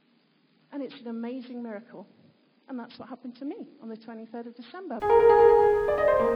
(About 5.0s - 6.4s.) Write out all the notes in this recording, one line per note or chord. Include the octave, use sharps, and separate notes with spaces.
G#4
A#4
A#4
G#4
A#4
G#4
D5
D#5
C5
A#3